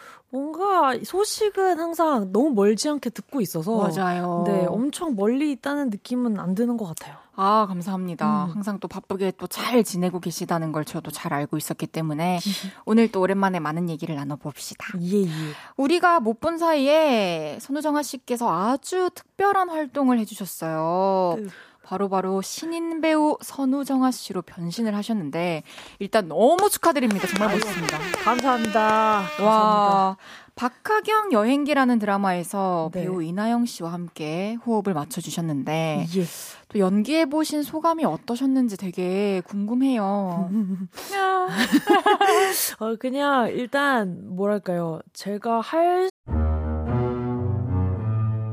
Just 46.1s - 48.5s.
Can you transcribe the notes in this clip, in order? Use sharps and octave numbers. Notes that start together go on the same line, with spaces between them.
D#2
B2
G2
F#2
A2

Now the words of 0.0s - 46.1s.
뭔가 소식은 항상 너무 멀지 않게 듣고 있어서 맞아요. 네, 엄청 멀리 있다는 느낌은 안 드는 것 같아요. 아, 감사합니다. 음. 항상 또 바쁘게 또잘 지내고 계시다는 걸 저도 잘 알고 있었기 때문에 오늘 또 오랜만에 많은 얘기를 나눠봅시다. 예, 예. 우리가 못본 사이에 손우정아 씨께서 아주 특별한 활동을 해주셨어요. 그- 바로 바로 신인 배우 선우정아 씨로 변신을 하셨는데 일단 너무 축하드립니다. 정말 멋있습니다. 감사합니다. 감사합니다. 와, 박하경 여행기라는 드라마에서 네. 배우 이나영 씨와 함께 호흡을 맞춰주셨는데 예. 또 연기해 보신 소감이 어떠셨는지 되게 궁금해요. 어, 그냥 일단 뭐랄까요. 제가 할